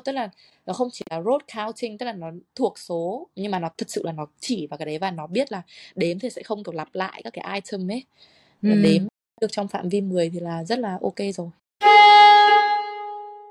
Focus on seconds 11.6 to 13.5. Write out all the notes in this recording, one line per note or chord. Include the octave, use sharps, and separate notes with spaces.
G#4